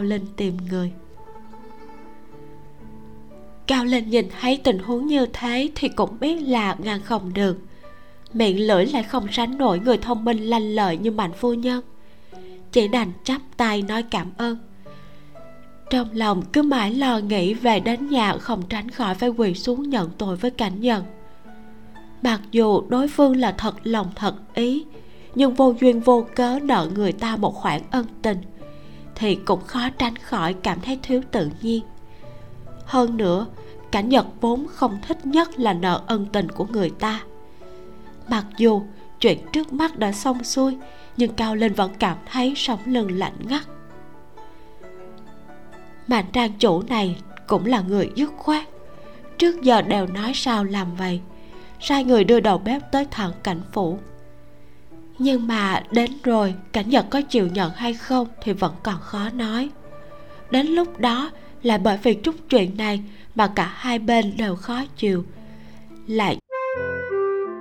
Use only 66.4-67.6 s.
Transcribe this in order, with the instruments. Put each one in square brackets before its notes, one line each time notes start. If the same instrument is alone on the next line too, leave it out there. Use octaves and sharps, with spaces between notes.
[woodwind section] C5
F2 C3 F3 B4
G4
A3 F4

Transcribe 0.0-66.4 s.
linh tìm người. Cao linh nhìn thấy tình huống như thế thì cũng biết là ngăn không được. Miệng lưỡi lại không sánh nổi người thông minh lanh lợi như mạnh phu nhân chỉ đành chắp tay nói cảm ơn. Trong lòng cứ mãi lo nghĩ về đến nhà không tránh khỏi phải quỳ xuống nhận tội với cảnh nhân mặc dù đối phương là thật lòng thật ý, nhưng vô duyên vô cớ nợ người ta một khoản ân tình, thì cũng khó tránh khỏi cảm thấy thiếu tự nhiên. Hơn nữa cảnh nhật vốn không thích nhất là nợ ân tình của người ta. Mặc dù chuyện trước mắt đã xong xuôi nhưng cao lên vẫn cảm thấy sóng lưng lạnh ngắt. Mạnh trang chủ này cũng là người dứt khoát. Trước giờ đều nói sao làm vậy, sai người đưa đầu bếp tới thẳng cảnh phủ. Nhưng mà đến rồi, cảnh nhật có chịu nhận hay không thì vẫn còn khó nói. Đến lúc đó lại bởi vì chút chuyện này mà cả hai bên đều khó chịu. Lại